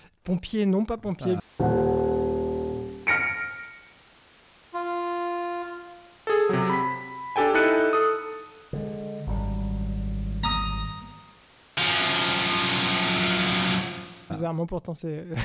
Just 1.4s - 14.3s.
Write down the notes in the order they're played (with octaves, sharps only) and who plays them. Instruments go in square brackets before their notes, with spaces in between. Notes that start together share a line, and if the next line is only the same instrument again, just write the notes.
[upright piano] D#1 F#5
F6 A#6 C#7 D7
[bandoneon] F4
[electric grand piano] G#4 A4
C3 F#3
B5 B6
D4 G4 A4 G5 G#5
D#4 E4 A4 F#6 C#7 D#7
A4 D#6
[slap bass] D3 G#3
G#1 F#2 G3
[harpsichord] A#5 D#6
[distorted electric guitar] F#2 F3